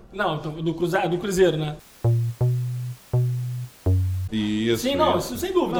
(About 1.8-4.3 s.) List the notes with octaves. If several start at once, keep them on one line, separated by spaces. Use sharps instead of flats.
A#2
B2
B2
F#2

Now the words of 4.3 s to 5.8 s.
Isso. Sim, não, isso. sem dúvida.